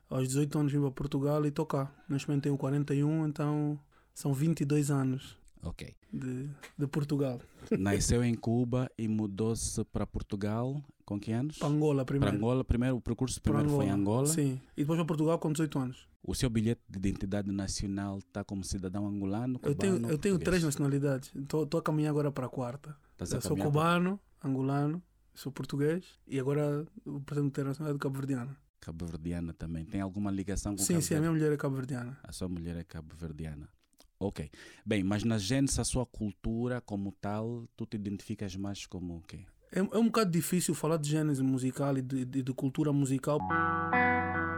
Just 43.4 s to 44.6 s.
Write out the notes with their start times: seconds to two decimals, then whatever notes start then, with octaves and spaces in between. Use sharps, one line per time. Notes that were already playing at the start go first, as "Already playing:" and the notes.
Already playing: F#2
43.50 E3
43.92 F#2 B3
44.34 E3